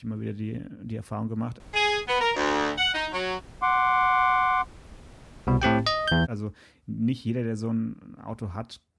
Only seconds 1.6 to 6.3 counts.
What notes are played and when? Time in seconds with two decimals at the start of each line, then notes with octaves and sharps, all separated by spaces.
1.74 G#4
2.07 B3
2.21 A#4
2.35 D2
2.78 F#5
2.94 D#4
3.12 F#3
3.62 F#5 C6 D6
5.47 C2 B2
5.62 A2 C4 G4 G5
5.87 D#5
6.08 E2 G6